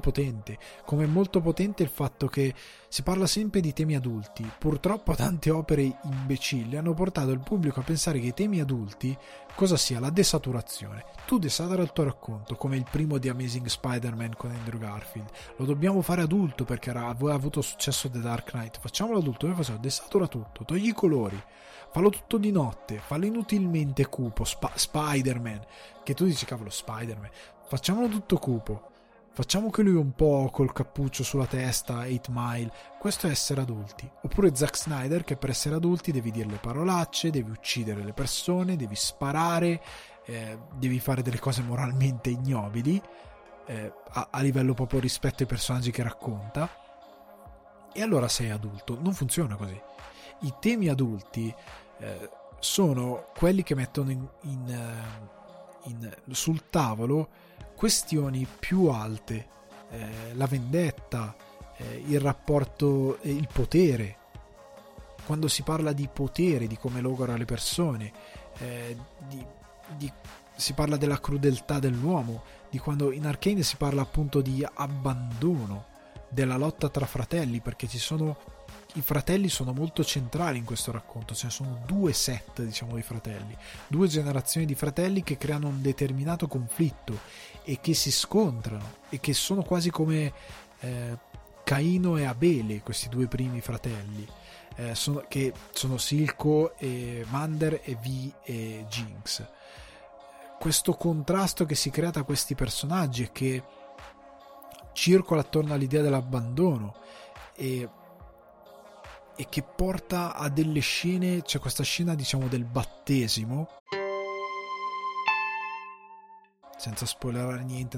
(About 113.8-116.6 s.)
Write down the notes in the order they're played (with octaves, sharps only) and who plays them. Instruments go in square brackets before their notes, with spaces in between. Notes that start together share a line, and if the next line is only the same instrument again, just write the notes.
[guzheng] G3 [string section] C6
[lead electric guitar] A5